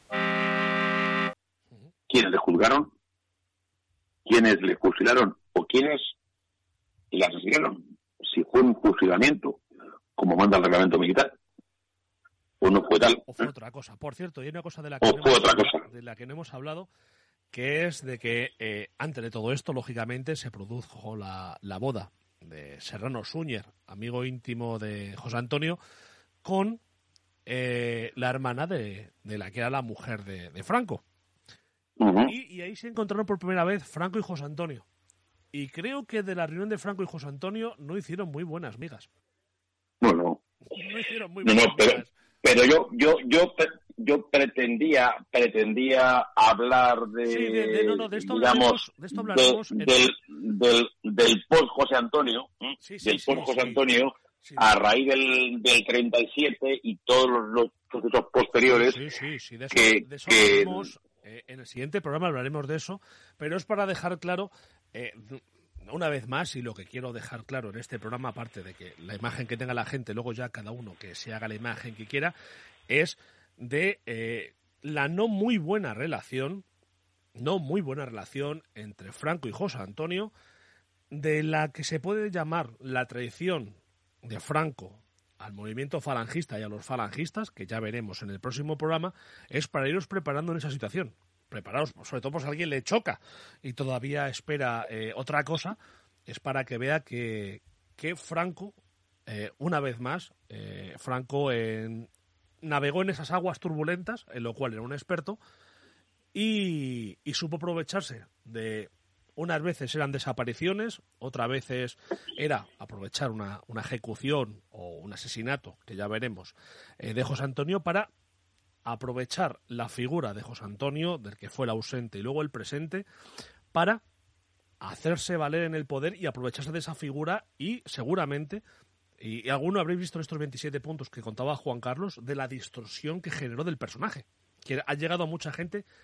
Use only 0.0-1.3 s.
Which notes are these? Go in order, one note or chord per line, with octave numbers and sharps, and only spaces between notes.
F3 G#3 C4 G4